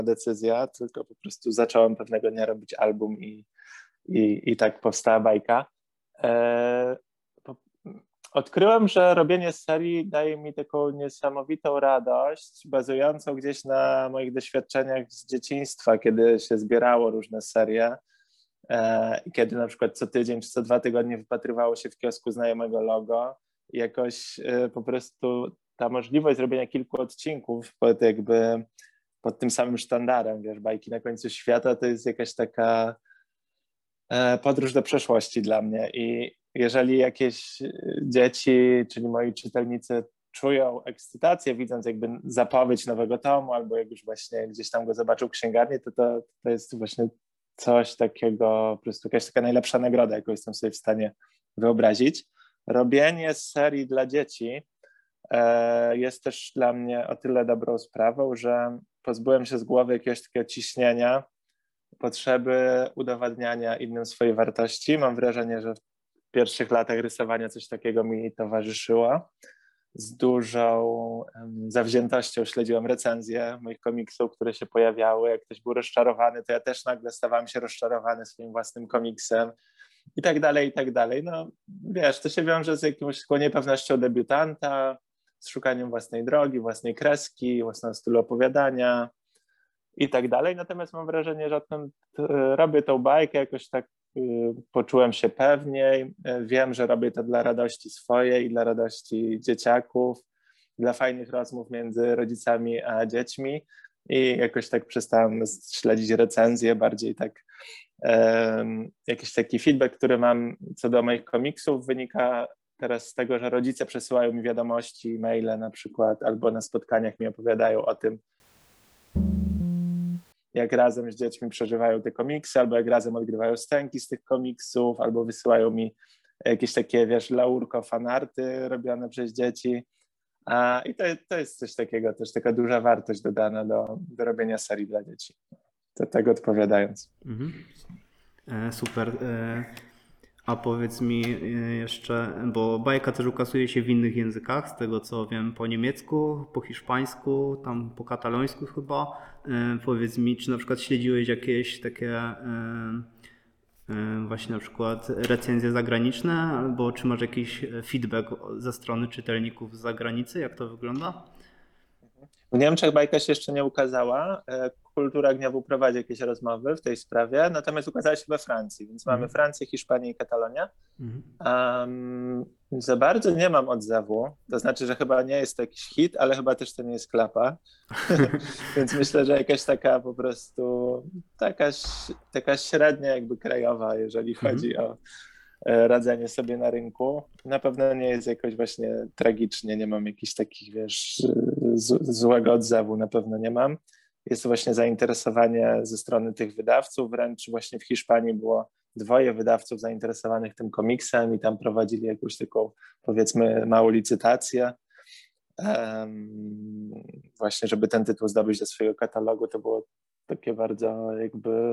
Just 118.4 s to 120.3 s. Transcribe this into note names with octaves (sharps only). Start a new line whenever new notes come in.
D#2 F#3 G#3
F3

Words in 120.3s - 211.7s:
jak razem z dziećmi przeżywają te komiksy, albo jak razem odgrywają scenki z tych komiksów, albo wysyłają mi jakieś takie, wiesz, laurko, fanarty robione przez dzieci. A, I to, to jest coś takiego, też taka duża wartość dodana do, do robienia serii dla dzieci. To tego odpowiadając. Mhm. E, super. E, a powiedz mi e, jeszcze, bo bajka też ukazuje się w innych językach, z tego co wiem, po niemiecku, po hiszpańsku, tam po katalońsku chyba. E, powiedz mi, czy na przykład śledziłeś jakieś takie e, właśnie na przykład recenzje zagraniczne, albo czy masz jakiś feedback ze strony czytelników z zagranicy, jak to wygląda? W Niemczech bajka się jeszcze nie ukazała. E, Kultura Gniewu prowadzi jakieś rozmowy w tej sprawie, natomiast ukazała się we Francji, więc mamy mhm. Francję, Hiszpanię i Katalonię. Um, za bardzo nie mam odzewu, to znaczy, że chyba nie jest to jakiś hit, ale chyba też to nie jest klapa, więc myślę, że jakaś taka po prostu taka, taka średnia jakby krajowa, jeżeli mhm. chodzi o radzenie sobie na rynku. Na pewno nie jest jakoś właśnie tragicznie, nie mam jakichś takich, wiesz, złego odzewu, na pewno nie mam. Jest to właśnie zainteresowanie ze strony tych wydawców, wręcz właśnie w Hiszpanii było dwoje wydawców zainteresowanych tym komiksem i tam prowadzili jakąś taką, powiedzmy, małą licytację. Um, właśnie, żeby ten tytuł zdobyć do swojego katalogu, to było takie bardzo jakby